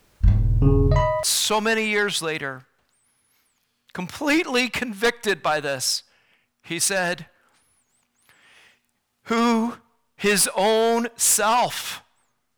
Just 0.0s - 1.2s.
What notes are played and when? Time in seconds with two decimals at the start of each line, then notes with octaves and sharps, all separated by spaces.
0.23 E1 G#2
0.62 C#3
0.92 D#5 B5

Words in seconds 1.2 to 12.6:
so many years later, completely convicted by this, he said, Who his own self